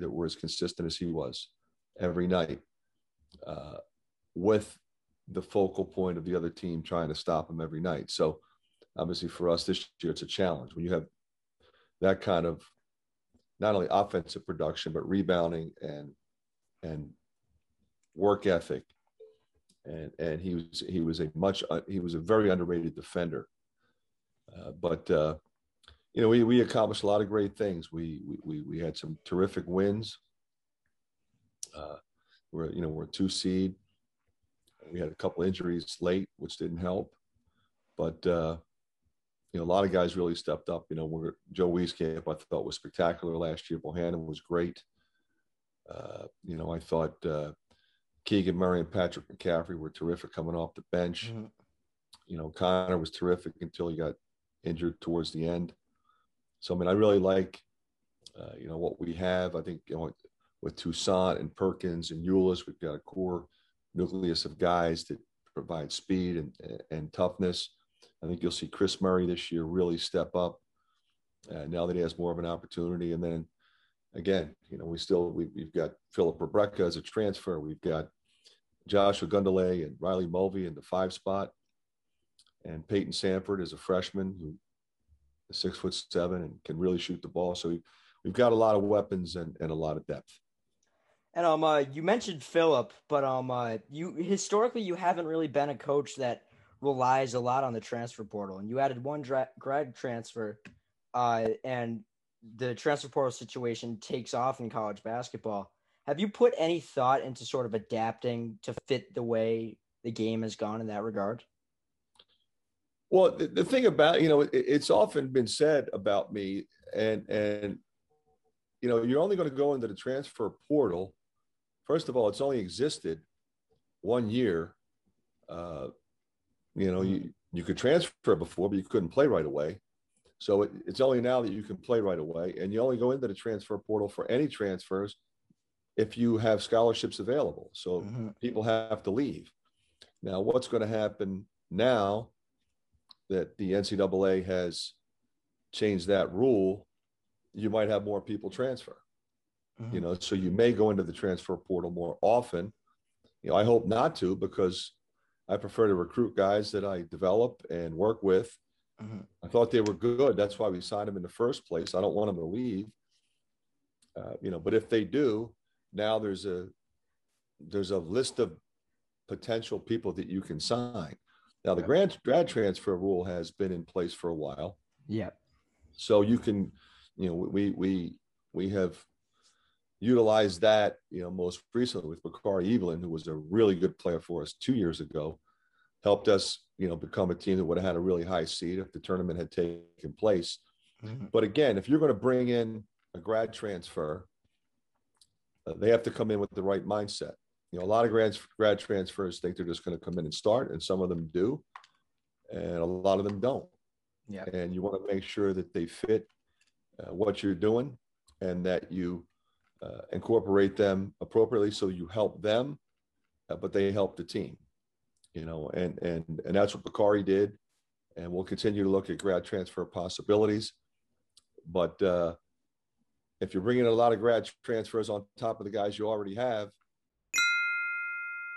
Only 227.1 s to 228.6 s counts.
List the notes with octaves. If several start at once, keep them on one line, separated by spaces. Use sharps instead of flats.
F6 C7 D#7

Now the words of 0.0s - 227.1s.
that were as consistent as he was every night, uh, with the focal point of the other team trying to stop him every night. So, obviously, for us this year, it's a challenge when you have that kind of not only offensive production but rebounding and and work ethic. And and he was he was a much uh, he was a very underrated defender. Uh, but uh, you know, we, we accomplished a lot of great things. We, we, we had some terrific wins. Uh, we're, you know, we're a two seed. We had a couple injuries late, which didn't help. But, uh, you know, a lot of guys really stepped up. You know, we're, Joe Wieskamp, I thought was spectacular last year. Bohannon was great. Uh, you know, I thought uh, Keegan Murray and Patrick McCaffery were terrific coming off the bench. Mm-hmm. You know, Connor was terrific until he got injured towards the end. So I mean, I really like uh, you know what we have. I think you know with Toussaint and Perkins and Ulis, we've got a core nucleus of guys that provide speed and, and toughness. I think you'll see Kris Murray this year really step up uh, now that he has more of an opportunity. And then again, you know, we still we, have got Filip Rebraca as a transfer. We've got Joshua Ogundele and Riley Mulvey in the five spot, and Payton Sandfort is a freshman who is six foot seven and can really shoot the ball. So we, we've got a lot of weapons and, and a lot of depth. And um, uh, you mentioned Filip, but um, uh, you historically you haven't really been a coach that relies a lot on the transfer portal, and you added one dra- grad transfer, uh, and the transfer portal situation takes off in college basketball. Have you put any thought into sort of adapting to fit the way the game has gone in that regard? Well, the, the thing about you know, it, it's often been said about me, and and you know, you're only going to go into the transfer portal. First of all, it's only existed one year, uh, You know, you you could transfer before, but you couldn't play right away. So it, it's only now that you can play right away, and you only go into the transfer portal for any transfers if you have scholarships available. So mm-hmm. people have to leave. Now, what's going to happen now that the NCAA has changed that rule? You might have more people transfer. Mm-hmm. You know, so you may go into the transfer portal more often. You know, I hope not to because I prefer to recruit guys that I develop and work with. Mm-hmm. I thought they were good. That's why we signed them in the first place. I don't want them to leave. Uh, you know, but if they do, now there's a there's a list of potential people that you can sign. Now the grad grad transfer rule has been in place for a while. Yeah. So you can, you know, we we we have utilized that, you know, most recently with Bakari Evelyn, who was a really good player for us two years ago, helped us, you know, become a team that would have had a really high seed if the tournament had taken place. Mm-hmm. But again, if you're going to bring in a grad transfer uh, they have to come in with the right mindset. You know, a lot of grad grad transfers think they're just going to come in and start, and some of them do, and a lot of them don't. Yeah. And you want to make sure that they fit uh, what you're doing, and that you uh, incorporate them appropriately, so you help them, uh, but they help the team. You know, and and and that's what Bakari did, and we'll continue to look at grad transfer possibilities, but uh, if you're bringing a lot of grad transfers on top of the guys you already have,